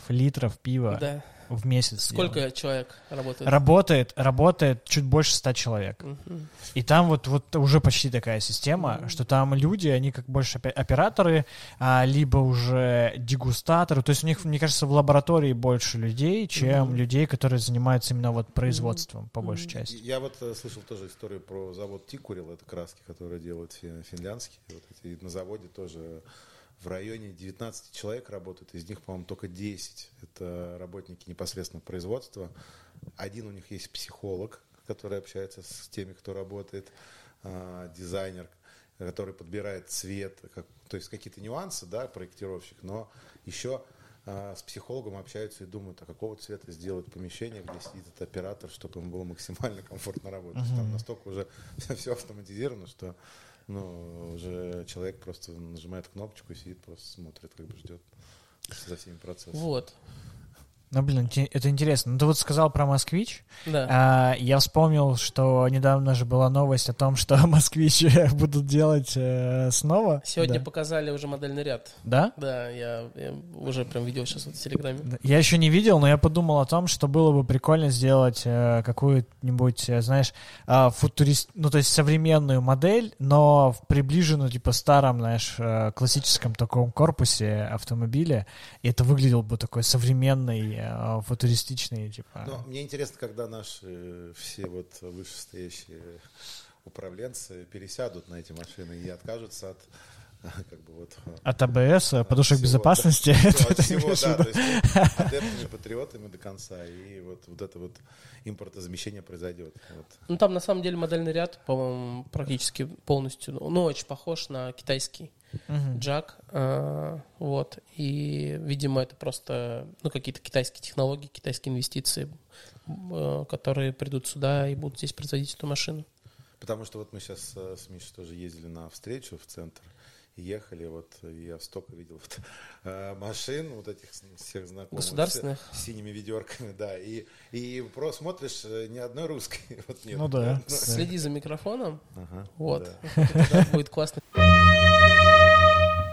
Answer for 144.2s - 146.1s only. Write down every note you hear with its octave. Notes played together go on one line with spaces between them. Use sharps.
F2 D#5